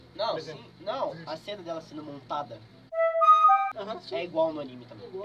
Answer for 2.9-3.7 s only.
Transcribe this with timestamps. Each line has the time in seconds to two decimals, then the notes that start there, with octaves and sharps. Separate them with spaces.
2.92 E5
3.21 D#6
3.47 G5